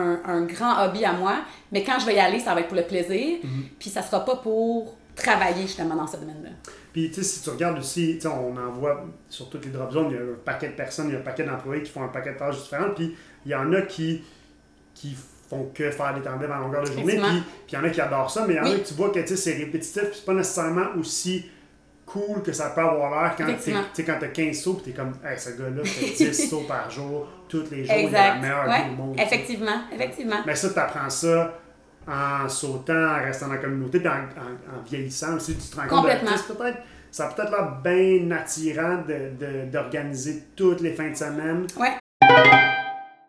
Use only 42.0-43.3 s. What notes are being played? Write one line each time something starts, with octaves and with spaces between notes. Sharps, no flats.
G5
B4
D#5
G#4
G5